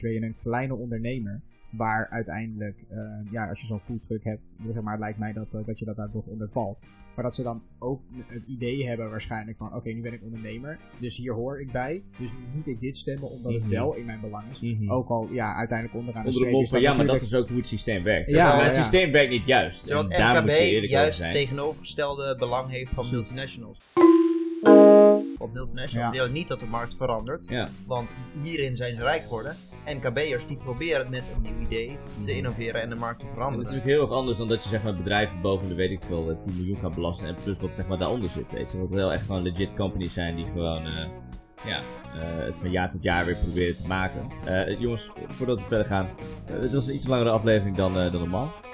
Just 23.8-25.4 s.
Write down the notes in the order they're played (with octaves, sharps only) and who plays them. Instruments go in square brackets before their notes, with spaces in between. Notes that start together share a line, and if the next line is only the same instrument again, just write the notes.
[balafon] E4 F4
[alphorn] G#3 [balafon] C#4 E4 A#4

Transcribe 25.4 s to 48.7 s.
Want multinationals Ja. willen niet dat de markt verandert. Ja. Want hierin zijn ze rijk geworden. MKB'ers die proberen met een nieuw idee te innoveren en de markt te En veranderen. het is natuurlijk heel erg anders dan dat je zeg maar bedrijven boven de weet ik veel eh, 10 miljoen gaat belasten en plus wat zeg maar daaronder zit, weet je. Dat het wel echt gewoon legit companies zijn die gewoon eh, ja, eh, het van jaar tot jaar weer proberen te maken. Eh, jongens, voordat we verder gaan, eh, het was een iets langere aflevering dan, eh, dan normaal.